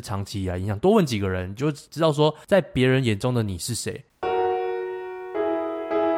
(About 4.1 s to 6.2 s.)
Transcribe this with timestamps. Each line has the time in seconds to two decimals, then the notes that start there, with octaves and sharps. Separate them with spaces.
4.23 F#4 A#4
5.35 E4 G#4
5.91 E4 G#4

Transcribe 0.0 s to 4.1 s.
长期以来影响，多问几个人，你就知道说，在别人眼中的你是谁。